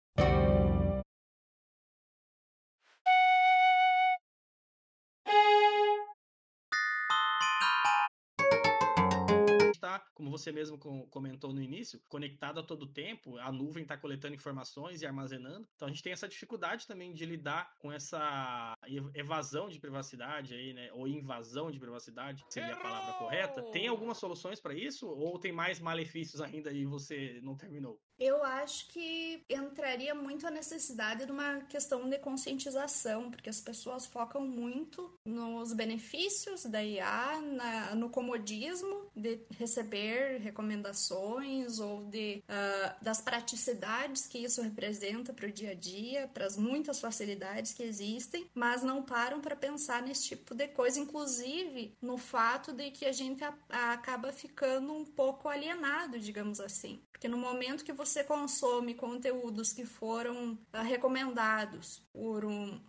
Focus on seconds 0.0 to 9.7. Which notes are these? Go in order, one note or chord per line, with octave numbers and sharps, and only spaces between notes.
C2 F2 D3 G3 B3 C4 F#4 D5
F#5
G#4
D#6 F#6 A6 A#6 C7
A5 C6 D#6 E6 F#6 G7
C6 A6 D7 D#7
B5 C#6 F6 G6 D#7 F7
G#5 A#5 C6 D#7
C#5
A#4
A4
C5
F#2
A#5
G#3
G#5
A#4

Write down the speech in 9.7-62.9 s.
está, como você mesmo comentou no início, conectado a todo tempo. A nuvem está coletando informações e armazenando. Então a gente tem essa dificuldade também de lidar com essa evasão de privacidade aí, né? Ou invasão invasão de privacidade, seria a palavra correta. Tem algumas soluções para isso ou tem mais malefícios ainda e você não terminou? Eu acho que entraria muito a necessidade de uma questão de conscientização, porque as pessoas focam muito nos benefícios da IA, na, no comodismo de receber recomendações ou de, uh, das praticidades que isso representa para o dia a dia, para as muitas facilidades que existem, mas não param para pensar nesse tipo de coisa, inclusive no fato de que a gente a, a acaba ficando um pouco alienado, digamos assim. Porque no momento que você consome conteúdos que foram uh, recomendados por um,